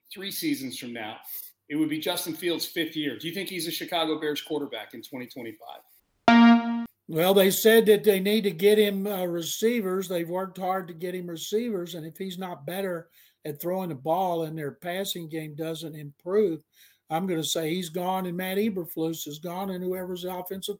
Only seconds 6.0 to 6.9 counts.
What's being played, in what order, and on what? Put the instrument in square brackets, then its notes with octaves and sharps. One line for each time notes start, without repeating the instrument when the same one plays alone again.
[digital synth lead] A#3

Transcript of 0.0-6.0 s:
three seasons from now, it would be Justin Fields' fifth year. Do you think he's a Chicago Bears quarterback in 2025?